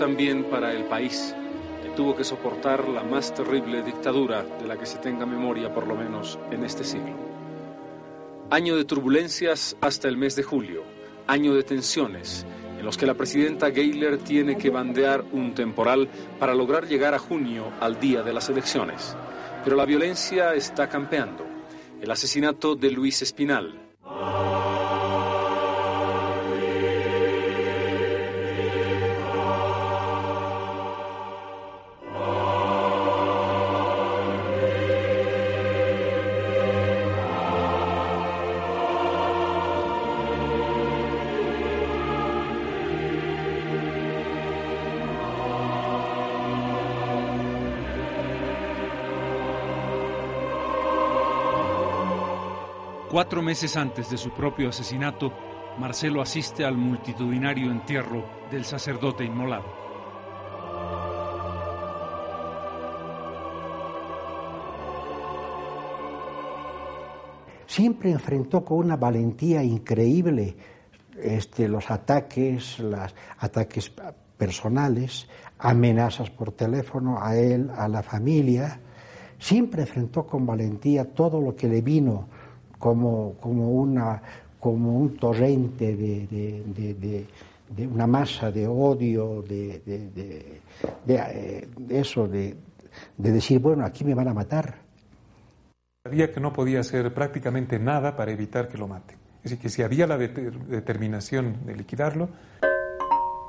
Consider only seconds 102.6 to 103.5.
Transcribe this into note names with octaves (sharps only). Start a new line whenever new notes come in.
F#4 C#5 D#5
C6
A#5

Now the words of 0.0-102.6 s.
también para el país, que tuvo que soportar la más terrible dictadura de la que se tenga memoria por lo menos en este siglo. Año de turbulencias hasta el mes de julio, año de tensiones, en los que la presidenta Gayler tiene que bandear un temporal para lograr llegar a junio al día de las elecciones. Pero la violencia está campeando. El asesinato de Luis Espinal, Cuatro meses antes de su propio asesinato, Marcelo asiste al multitudinario entierro del sacerdote inmolado. Siempre enfrentó con una valentía increíble este, los ataques, los ataques personales, amenazas por teléfono a él, a la familia. Siempre enfrentó con valentía todo lo que le vino como, como, una, como un torrente de, una masa de odio, de, eh, eso, de, decir, bueno, aquí me van a matar. Sabía que no podía hacer prácticamente nada para evitar que lo maten. Es decir, que si había la determinación de liquidarlo,